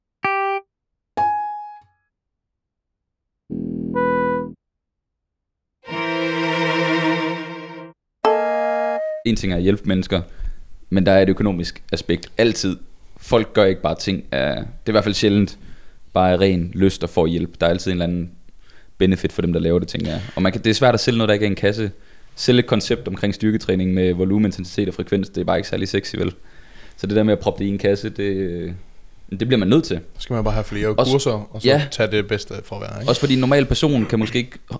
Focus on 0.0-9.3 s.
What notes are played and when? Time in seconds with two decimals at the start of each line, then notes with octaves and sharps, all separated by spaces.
0.25 G4
1.17 G#5
3.51 E1
3.96 B4
5.88 E3 A#4 C5
8.25 A#3 A4 D#5 F5 G#5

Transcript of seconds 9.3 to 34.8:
En ting er at hjælpe mennesker, men der er et økonomisk aspekt altid. Folk gør ikke bare ting af, det er i hvert fald sjældent, bare af ren lyst og får hjælp. Der er altid en eller anden benefit for dem, der laver det, tænker jeg. Og man kan, det er svært at sælge noget, der ikke er en kasse. Sælge et koncept omkring styrketræning med volumen, intensitet og frekvens, det er bare ikke særlig sexy, vel? Så det der med at proppe det i en kasse, det, det bliver man nødt til. Så skal man bare have flere Også- kurser, og så ja. tage det bedste for hver, ikke? Også fordi en normal person kan måske ikke,